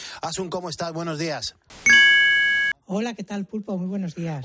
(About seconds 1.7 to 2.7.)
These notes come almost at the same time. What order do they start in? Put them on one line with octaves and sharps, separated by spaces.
C#7 G#6 F#7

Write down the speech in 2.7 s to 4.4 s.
Hola, ¿qué tal, Pulpo? Muy buenos días.